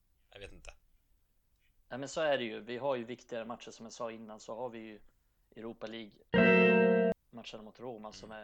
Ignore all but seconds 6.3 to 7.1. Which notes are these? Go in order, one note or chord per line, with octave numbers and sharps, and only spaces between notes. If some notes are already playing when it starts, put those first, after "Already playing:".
F#3 A3 A#3 A#4 C5 E5